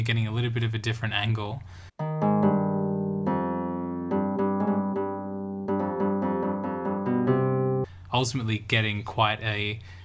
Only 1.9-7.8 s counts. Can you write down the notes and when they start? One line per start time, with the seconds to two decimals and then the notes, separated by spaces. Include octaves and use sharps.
1.99 D#3
2.22 G#2
2.43 G2
3.26 F2
4.11 G2
4.39 G2
4.60 G#2
4.67 G2
4.96 G2
5.68 G2
5.79 F2
6.00 G2
6.22 F2
6.42 G2
6.63 F2
6.85 G2
7.06 B2
7.27 C3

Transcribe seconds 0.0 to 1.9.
you're getting a little bit of a different angle.